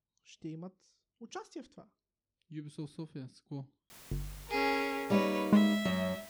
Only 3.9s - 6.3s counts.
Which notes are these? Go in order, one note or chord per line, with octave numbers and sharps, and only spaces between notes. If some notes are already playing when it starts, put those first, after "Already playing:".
G1
C#4 G#4 A#4
G3 A#3 D#4 B4 C#5
G#3 E5
F#2 F#3